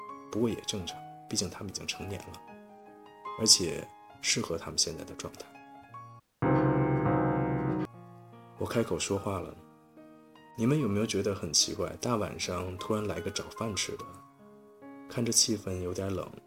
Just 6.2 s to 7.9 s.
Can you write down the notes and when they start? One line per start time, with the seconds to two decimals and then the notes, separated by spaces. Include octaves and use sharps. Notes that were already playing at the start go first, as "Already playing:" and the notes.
6.42 C#2 C3 D#3 F#3 C4
7.05 C#2 C3 D#3 F#3 C4
7.67 D#3 F#3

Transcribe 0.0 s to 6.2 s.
不过也正常，毕竟他们已经成年了，而且适合他们现在的状态。